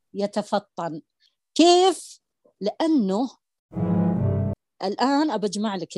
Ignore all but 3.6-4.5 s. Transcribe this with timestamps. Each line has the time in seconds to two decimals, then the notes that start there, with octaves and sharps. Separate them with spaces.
3.73 G#2 E3 F3 G#3
4.18 G#1 G2 C3 G3 A3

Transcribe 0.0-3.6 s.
يتفطن. كيف؟ لأنه